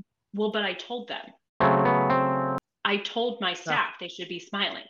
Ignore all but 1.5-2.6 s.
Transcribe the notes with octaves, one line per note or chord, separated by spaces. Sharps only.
C#3 F#3 A3 C4
B3
C4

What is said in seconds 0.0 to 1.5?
well, but I told them.